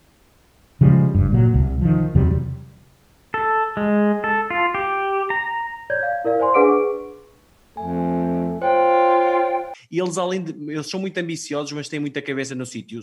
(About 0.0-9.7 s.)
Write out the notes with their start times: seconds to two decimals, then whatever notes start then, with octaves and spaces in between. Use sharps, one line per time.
0.81 C#3 F3 G3 G#3
1.15 F#1 G2
1.32 A#2 F#3
1.54 C2
1.81 D#3 F3
2.15 E2 C3 F#3 G3
3.34 A4
3.77 G#3
4.24 A4
4.50 F4
4.75 G4
5.30 A#5
5.90 C#5 D5 G6 G#6
6.03 F5
6.24 E4 A#4 D5 F5
6.39 C5 D5 G#5 C6
6.54 D4 G#4 B4 F#5 D6 D7
6.68 C#6
7.77 F2 A3 G#5
8.62 F4 C5 C#5 G5